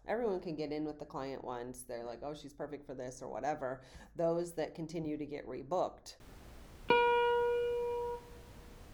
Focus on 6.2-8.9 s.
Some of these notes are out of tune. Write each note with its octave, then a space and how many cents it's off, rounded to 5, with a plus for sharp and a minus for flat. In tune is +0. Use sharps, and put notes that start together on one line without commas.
A#4 +45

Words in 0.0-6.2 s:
Everyone can get in with the client once. They're like, oh, she's perfect for this or whatever. Those that continue to get rebooked.